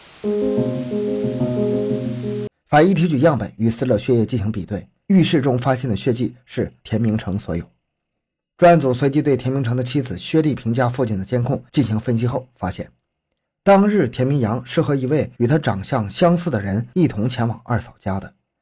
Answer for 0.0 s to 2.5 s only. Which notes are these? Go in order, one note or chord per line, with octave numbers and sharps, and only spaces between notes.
G#3
C4
B2
B2
G#3
C4
B2
B2
G#3
C4
B2
B2
G#3